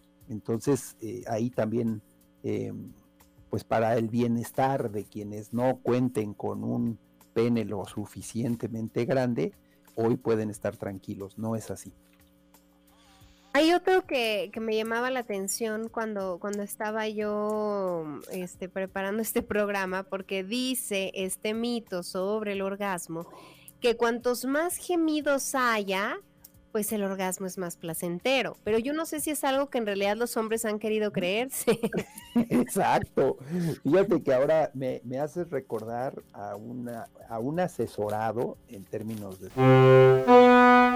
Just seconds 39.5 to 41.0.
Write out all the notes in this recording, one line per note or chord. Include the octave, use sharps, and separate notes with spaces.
C3
B3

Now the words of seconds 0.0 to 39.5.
Entonces, eh, ahí también, eh, pues para el bienestar de quienes no cuenten con un pene lo suficientemente grande, hoy pueden estar tranquilos, no es así. Hay otro que, que, me llamaba la atención cuando, cuando estaba yo este, preparando este programa, porque dice este mito sobre el orgasmo, que cuantos más gemidos haya, pues el orgasmo es más placentero. Pero yo no sé si es algo que en realidad los hombres han querido creerse. Exacto. Fíjate que ahora me, me haces recordar a, una, a un asesorado en términos de